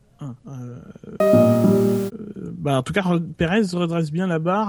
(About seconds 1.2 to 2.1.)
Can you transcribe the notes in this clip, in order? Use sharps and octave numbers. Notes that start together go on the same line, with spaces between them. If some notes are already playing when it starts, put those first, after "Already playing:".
Already playing: G3 D#5
A#2
G3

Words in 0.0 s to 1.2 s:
Ah, euh,